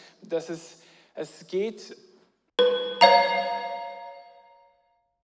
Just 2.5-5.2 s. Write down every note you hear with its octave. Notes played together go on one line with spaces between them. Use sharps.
B4
C#5 F5 A#5